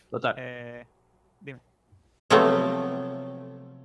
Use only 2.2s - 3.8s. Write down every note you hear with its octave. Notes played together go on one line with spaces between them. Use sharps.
C3 F3 F#3 A3 B3